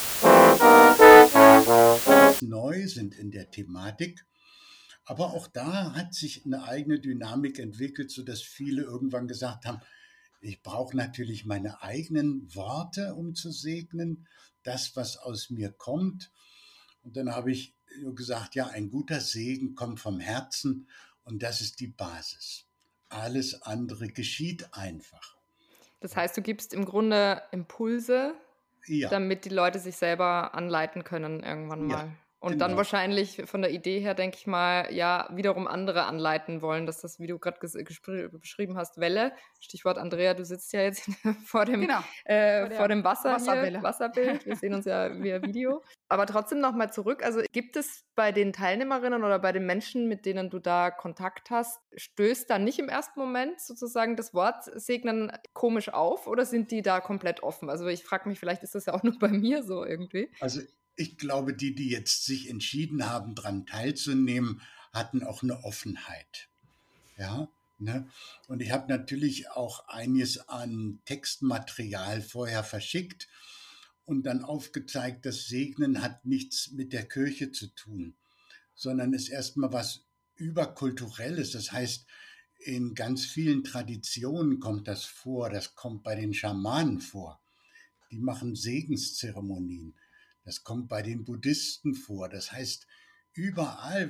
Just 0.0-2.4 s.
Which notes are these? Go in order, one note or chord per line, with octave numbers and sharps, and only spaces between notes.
E3 F3 G3 A3 A#3 C4
G2 A#3 B3 D#4 A#4
B3 D#4 A4
A2 C#4
A#2
E2 C3 G#3 C4 C#4